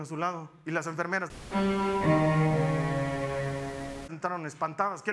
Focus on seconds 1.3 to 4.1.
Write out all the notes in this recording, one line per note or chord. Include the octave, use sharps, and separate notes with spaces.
G3
D#3
C#3